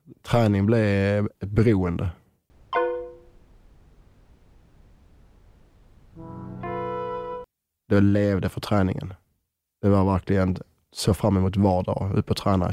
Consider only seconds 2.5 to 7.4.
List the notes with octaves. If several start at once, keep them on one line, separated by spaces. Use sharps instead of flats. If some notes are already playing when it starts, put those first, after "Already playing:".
F4 B4 F5 A#5 C6
F#1 B2 E3
F4 A4 B4